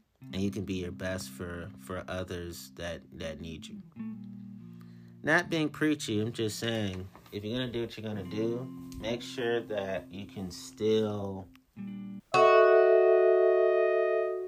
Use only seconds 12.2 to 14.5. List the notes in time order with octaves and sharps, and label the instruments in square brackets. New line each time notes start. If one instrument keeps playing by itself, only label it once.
[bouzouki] F#4 [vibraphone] A4 E5 [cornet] D#5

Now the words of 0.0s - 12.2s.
and you can be your best for for others that that need you not being preachy i'm just saying if you're gonna do what you're gonna do make sure that you can still